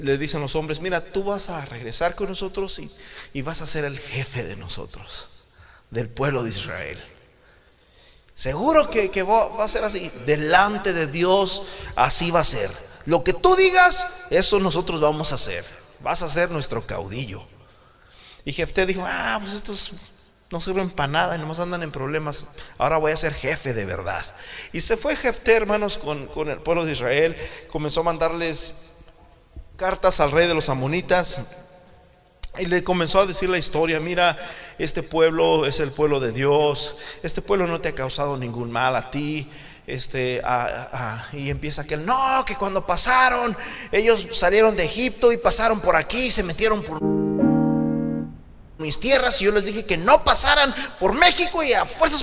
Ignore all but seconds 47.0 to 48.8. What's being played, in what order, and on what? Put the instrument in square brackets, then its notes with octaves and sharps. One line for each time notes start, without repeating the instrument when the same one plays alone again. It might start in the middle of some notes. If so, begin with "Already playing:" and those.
Already playing: [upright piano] D#3 G#3 D#4 G4 A#4
D#3 A#3 C#4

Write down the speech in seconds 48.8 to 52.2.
mis tierras y yo les dije que no pasaran por México y a fuerzas